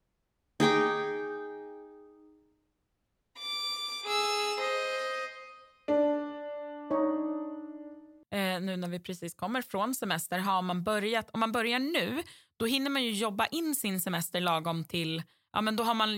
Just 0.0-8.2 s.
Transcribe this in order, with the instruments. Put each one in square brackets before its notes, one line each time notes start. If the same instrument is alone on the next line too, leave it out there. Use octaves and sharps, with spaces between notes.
[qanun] D#4 G#4 G5 D6
[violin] D6
G#4 E6
C5 D#5
[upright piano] D4
[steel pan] D#4 C#5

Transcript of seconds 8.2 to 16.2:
Eh, nu när vi precis kommer från semester, har man börjat, om man börjar nu, då hinner man ju jobba in sin semester lagom till, ja men då har man